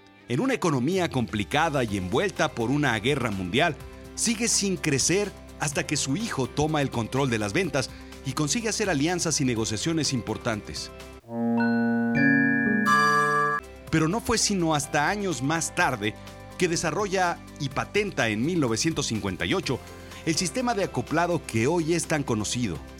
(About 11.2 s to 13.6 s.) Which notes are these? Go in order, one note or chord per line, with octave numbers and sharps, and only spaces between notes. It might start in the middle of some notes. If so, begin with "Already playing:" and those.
A#2
A#5 F#6
D3 C#4 G#6 A6 D7
G#3
D3 C6 D6 E6 G#6